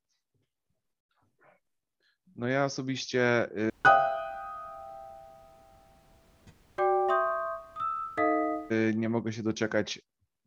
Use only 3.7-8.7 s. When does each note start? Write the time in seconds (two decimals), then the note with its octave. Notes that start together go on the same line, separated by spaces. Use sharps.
3.85 E5 F5 G5 D#6 F#6
6.78 F#4 D5 G5 D6
7.09 E5 C6 C#6 D#6 G6
7.76 D#6 E6
8.17 D#4 A4 D#5 F5 D#6 B6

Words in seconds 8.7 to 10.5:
y, nie mogę się doczekać,